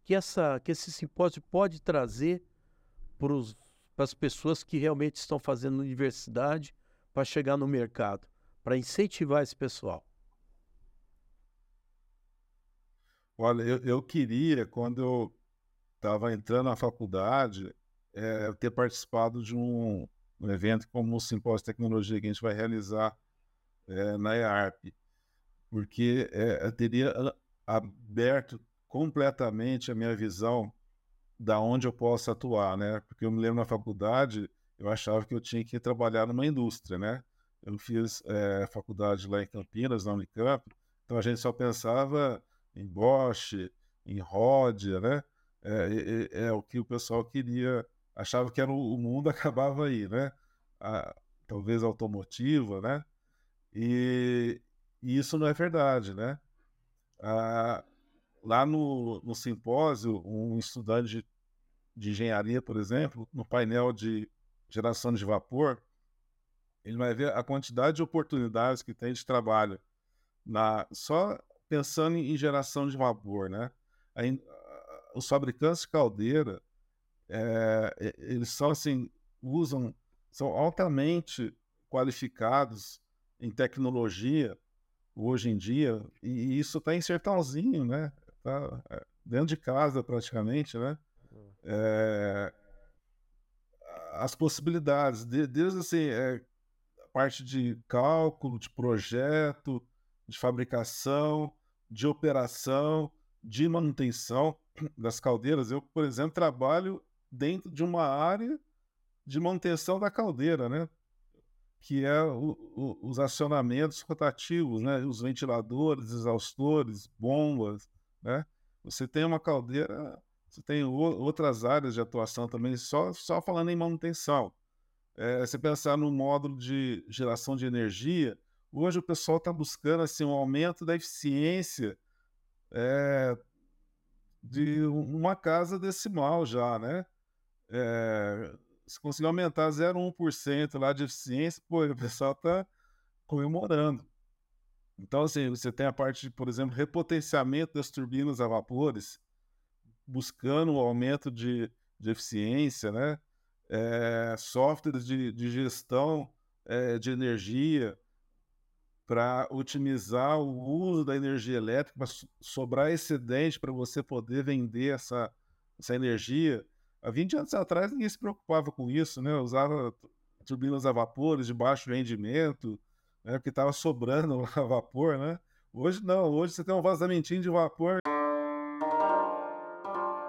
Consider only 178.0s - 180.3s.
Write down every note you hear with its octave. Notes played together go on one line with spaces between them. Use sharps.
D3
D#3
D#3
G3
F3
G3
F3